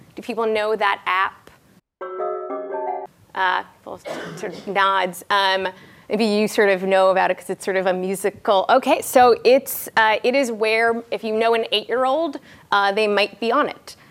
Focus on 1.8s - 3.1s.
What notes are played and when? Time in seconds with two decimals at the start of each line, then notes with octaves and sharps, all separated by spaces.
2.01 F#4 C#5 C6 C#6 E6
2.18 F#4 G#4 D#5 F5 D#6 E6
2.50 C#4 G4 B4 D#5 D6
2.70 F#4 G4 C#5 D#5 A5
2.86 F5 F#5 G#5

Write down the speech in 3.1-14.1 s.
Uh, sort of nods. Um, maybe you sort of know about it because it's sort of a musical. Okay, so it's uh, it is where if you know an eight-year-old, uh, they might be on it.